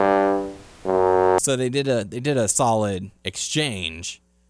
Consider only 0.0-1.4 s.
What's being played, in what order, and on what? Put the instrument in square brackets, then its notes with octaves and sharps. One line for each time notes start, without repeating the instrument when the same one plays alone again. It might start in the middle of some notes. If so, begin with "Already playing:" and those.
Already playing: [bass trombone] G2
F#2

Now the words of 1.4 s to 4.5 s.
So they did a they did a solid exchange,